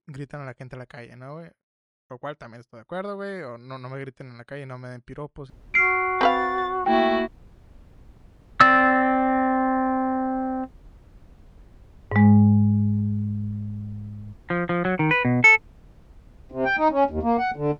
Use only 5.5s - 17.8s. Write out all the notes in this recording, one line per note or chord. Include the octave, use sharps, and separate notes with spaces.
F#4 F6 C7 D7
C4 B4 F5 A6
A3 A#3 E4 F#4 G5
C4 D5 E6
G#2 G#3
F3
F3
F#3
D#3
B4
B2
A4
C3
G5
D#4
C#4
D#2
A#3
F#5
D3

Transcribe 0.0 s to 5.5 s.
gritan a la gente en la calle, ¿no, güey? Lo cual también estoy de acuerdo, güey. O no, no me griten en la calle, no me den piropos